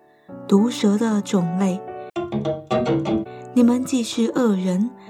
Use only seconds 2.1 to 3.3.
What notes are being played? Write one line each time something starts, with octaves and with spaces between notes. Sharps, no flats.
F4
C#2
D#3
B2 F#3 A#3 G4 D#5 G5
C2 D3 C4 A#4 F#5
A2 G3 D4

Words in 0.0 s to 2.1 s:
毒蛇的种类，